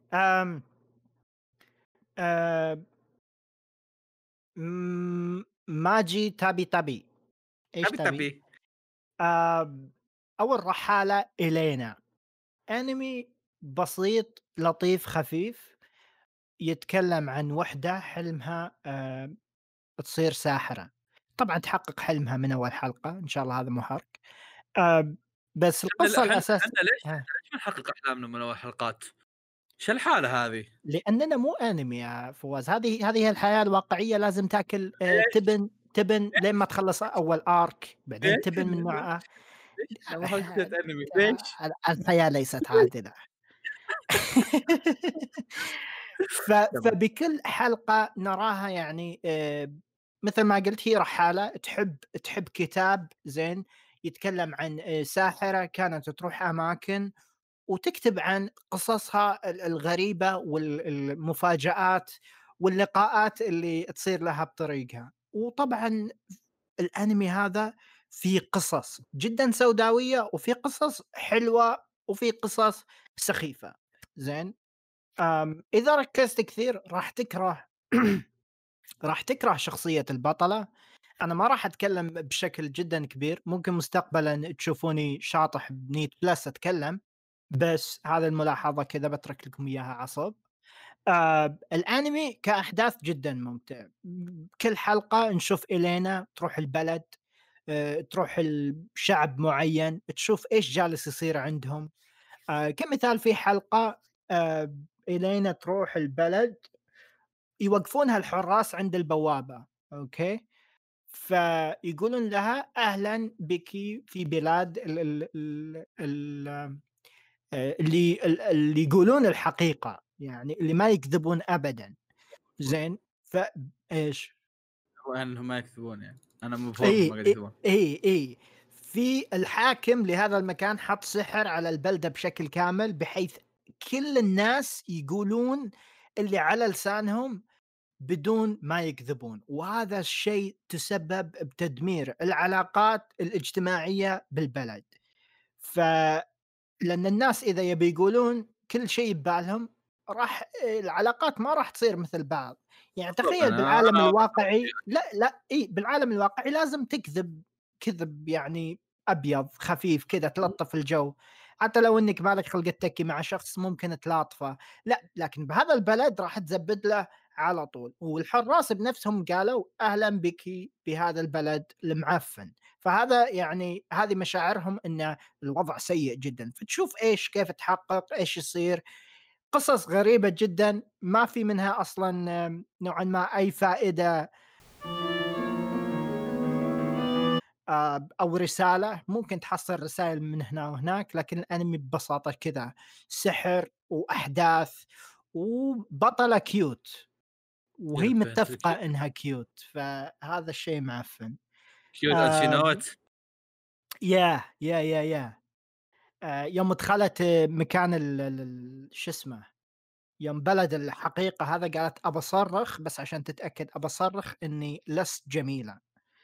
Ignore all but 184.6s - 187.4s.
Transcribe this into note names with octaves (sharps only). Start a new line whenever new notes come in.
F3 D5
E4
F3
A#3 C#5
F3
A#3
D#3
G#3
B3
D#3 C#5
E4
D#3
B3 D5
E3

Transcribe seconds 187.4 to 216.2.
آه، أو رسالة. ممكن تحصل رسائل من هنا وهناك لكن الأنمي ببساطة كذا. سحر وأحداث وبطلة cute. وهي متفقة. إنها cute فهذا الشيء معفن cute آه، it's not yeah yeah yeah yeah آه، يوم دخلت مكان شو اسمه يوم بلد الحقيقة هذا قالت أبى اصرخ بس عشان تتأكد أبى اصرخ إني لست جميلة؟